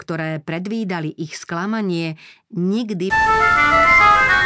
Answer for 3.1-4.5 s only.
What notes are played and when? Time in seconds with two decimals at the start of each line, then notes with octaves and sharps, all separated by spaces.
3.12 A5
3.27 A4
3.41 F5
3.56 D4
3.71 E5
3.86 C6
4.00 G#4
4.16 C5
4.29 F#4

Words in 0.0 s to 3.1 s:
ktoré predvídali ich sklamanie, nikdy